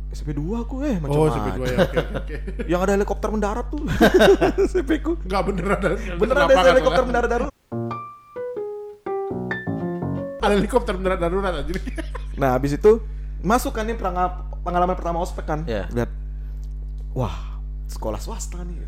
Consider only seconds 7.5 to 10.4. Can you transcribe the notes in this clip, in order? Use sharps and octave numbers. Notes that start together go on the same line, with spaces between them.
A#2
D6
B4
G#4
G4
B1
A6
A1
F3
F#1
C#5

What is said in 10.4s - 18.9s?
Ada helikopter mendarat darurat aja. Nah, habis itu masuk kan nih peranga- pengalaman pertama ospek kan. Iya. Lihat. Wah, sekolah swasta nih.